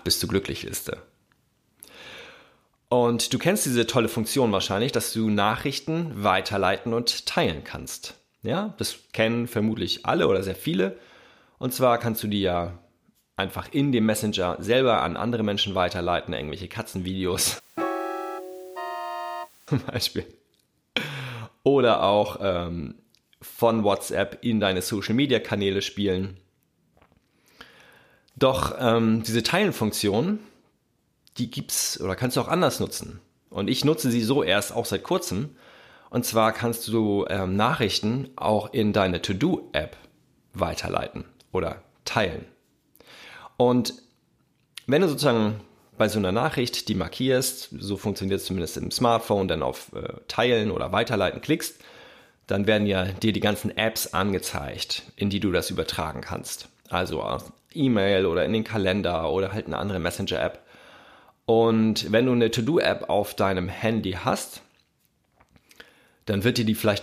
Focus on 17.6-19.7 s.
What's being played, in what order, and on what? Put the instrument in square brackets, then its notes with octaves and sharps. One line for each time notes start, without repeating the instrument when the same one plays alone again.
[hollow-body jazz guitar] E4 F#4 C#5 [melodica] G4 E5 G#5
[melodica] F4 D#5 A#5